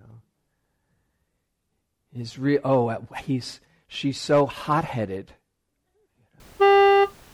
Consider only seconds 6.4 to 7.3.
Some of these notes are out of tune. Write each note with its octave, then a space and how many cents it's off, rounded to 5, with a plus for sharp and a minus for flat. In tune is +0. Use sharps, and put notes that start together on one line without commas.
G4 +25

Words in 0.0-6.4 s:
know? He's re- oh, he's, she's so hot-headed. You,